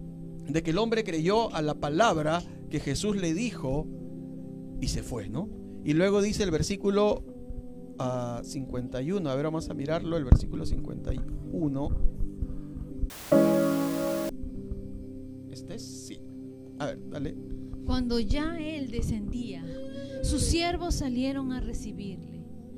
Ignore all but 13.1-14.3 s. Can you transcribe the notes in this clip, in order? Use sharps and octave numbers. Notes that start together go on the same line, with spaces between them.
E3 G#3 C#4